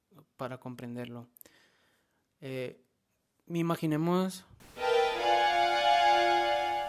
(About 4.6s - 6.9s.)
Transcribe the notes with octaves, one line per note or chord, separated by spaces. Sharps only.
A#4 B4 D#5 E5 G5 A5
F4 D5 F5 F#5 G#5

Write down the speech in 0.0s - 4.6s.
para comprenderlo. Eh, imaginemos